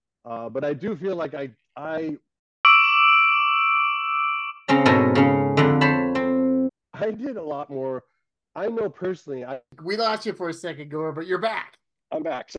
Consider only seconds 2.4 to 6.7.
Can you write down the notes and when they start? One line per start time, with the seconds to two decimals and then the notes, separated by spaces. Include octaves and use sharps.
2.65 C#6 D6 E6 D7 F#7
4.68 C#3 C4 C#4 A#5
4.85 G#2 B2 A4 A#4 C#5 G#5
5.15 C#3 C#4
5.57 F2 D3
5.81 C5 C#5 A5 B5
6.15 C4